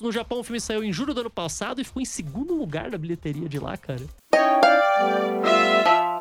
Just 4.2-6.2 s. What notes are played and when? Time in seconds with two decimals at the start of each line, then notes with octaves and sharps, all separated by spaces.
4.33 C#4 D#4 E4 C#5 D#5 G5
4.63 D5 F5
4.97 G3 A3 B3
5.44 F4 E5 E6
5.86 F3